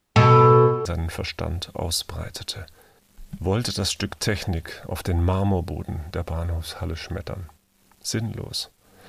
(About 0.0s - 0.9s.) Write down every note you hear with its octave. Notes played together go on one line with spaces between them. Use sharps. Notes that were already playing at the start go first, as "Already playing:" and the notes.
B2 A4